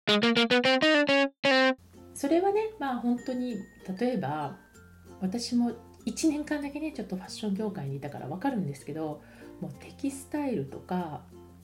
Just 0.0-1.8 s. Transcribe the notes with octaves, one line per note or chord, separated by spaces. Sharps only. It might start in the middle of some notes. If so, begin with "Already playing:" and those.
G#3
A#3
A#3
B3
C4
D#4
D4
C#4
C#4
C4